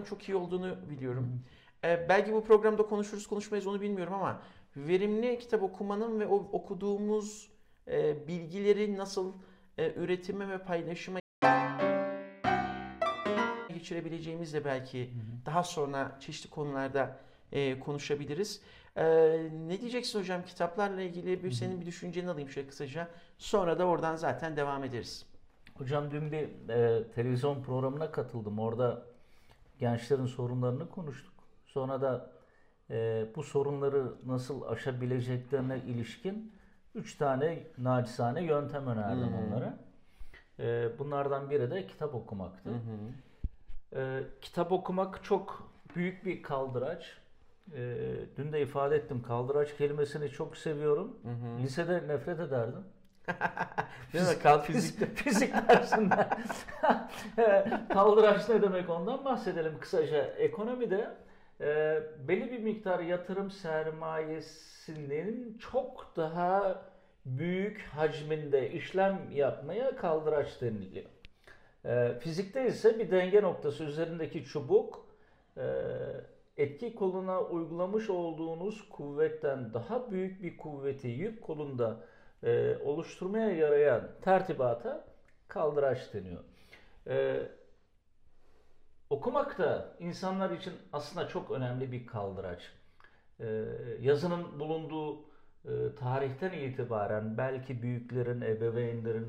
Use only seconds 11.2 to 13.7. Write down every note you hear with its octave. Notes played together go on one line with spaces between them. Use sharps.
C#3 C4 C5 E5 G5 A5
G3 C#4 D4
C2 F#4 G5
E5 D6
G#3
A#3 B5 F6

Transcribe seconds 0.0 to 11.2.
çok iyi olduğunu biliyorum. Ee, belki bu programda konuşuruz konuşmayız onu bilmiyorum ama verimli kitap okumanın ve o okuduğumuz e, bilgileri nasıl e, üretime ve paylaşıma